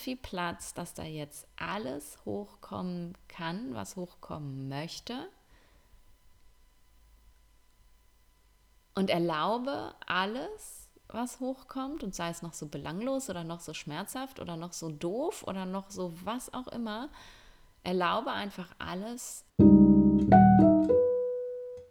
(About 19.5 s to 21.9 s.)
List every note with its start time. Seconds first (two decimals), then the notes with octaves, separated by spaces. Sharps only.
19.59 C#2 G3 D#4
20.28 D#1 F#5
20.59 D#4 E5
20.89 B4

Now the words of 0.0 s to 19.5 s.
viel Platz, dass da jetzt alles hochkommen kann, was hochkommen möchte. Und erlaube alles, was hochkommt und sei es noch so belanglos oder noch so schmerzhaft oder noch so doof oder noch so was auch immer, erlaube einfach alles,